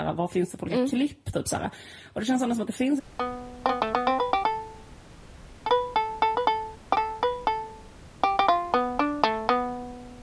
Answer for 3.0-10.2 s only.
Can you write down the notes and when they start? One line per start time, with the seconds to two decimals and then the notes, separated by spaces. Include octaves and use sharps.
3.19 B3
3.66 C4
3.69 B3
3.82 A3
3.95 B3
4.07 C4
4.20 B4
4.33 G4
4.45 A4
5.66 A4
5.71 B4
5.96 A4
6.22 A4
6.37 B4
6.47 A4
6.92 G4
6.97 A4
7.23 B4
7.47 A4
8.23 G4
8.39 G4
8.48 F4
8.74 B3
8.99 D4
9.24 A3
9.49 B3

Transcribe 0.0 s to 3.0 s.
här, vad finns det för olika klipp typ så här. Och det känns ändå som att det finns,